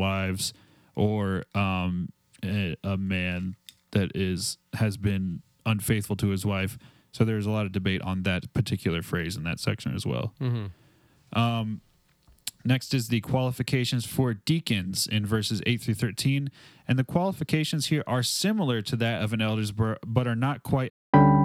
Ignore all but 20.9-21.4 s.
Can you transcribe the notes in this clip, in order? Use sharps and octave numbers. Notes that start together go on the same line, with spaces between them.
D2 D3 G3 C#4 G5 B5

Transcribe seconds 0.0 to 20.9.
wives or um, a, a man that is has been unfaithful to his wife. So there's a lot of debate on that particular phrase in that section as well. Um, Next is the qualifications for deacons in verses 8 through 13. And the qualifications here are similar to that of an elders, but are not quite